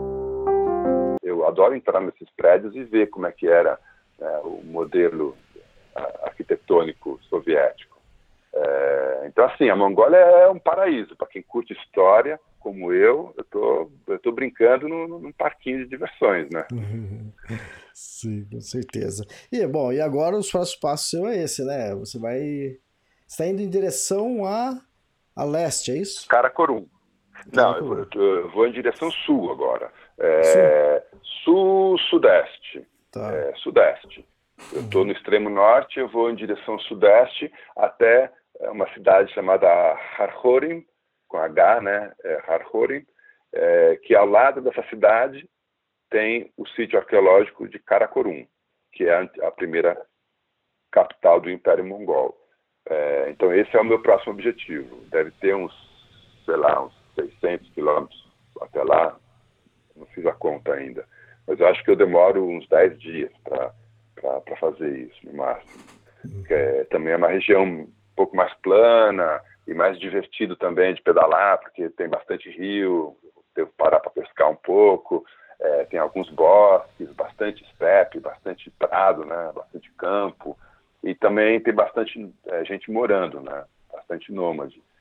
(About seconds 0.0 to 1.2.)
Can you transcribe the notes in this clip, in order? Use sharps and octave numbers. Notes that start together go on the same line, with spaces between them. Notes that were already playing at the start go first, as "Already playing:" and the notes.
Already playing: C2 C3
G4
F4
C4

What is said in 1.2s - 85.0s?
Eu adoro entrar nesses prédios e ver como é que era é, o modelo arquitetônico soviético. É, então, assim, a Mongólia é um paraíso. Para quem curte história, como eu, eu tô, eu tô brincando num, num parquinho de diversões, né? Sim, com certeza. E, bom, e agora os próximos passos seu é esse, né? Você vai... Está indo em direção a, a leste, é isso? Karakorum. Não, eu, eu, vou em direção sul agora. É, Sul-sudeste. Tá. É, sudeste. Eu estou no extremo norte, eu vou em direção sudeste até uma cidade chamada Harhorim, com H, né? É, Harhorim, é, que ao lado dessa cidade tem o sítio arqueológico de Karakorum, que é a primeira capital do Império Mongol. É, então esse é o meu próximo objetivo. Deve ter uns, sei lá, uns 600 quilômetros até lá, não fiz a conta ainda, mas eu acho que eu demoro uns 10 dias para fazer isso, no máximo. É, também é uma região um pouco mais plana e mais divertido também de pedalar, porque tem bastante rio, devo parar para pescar um pouco, é, tem alguns bosques, bastante estepe, bastante prado, né, bastante campo, e também tem bastante é, gente morando, né, bastante nômade.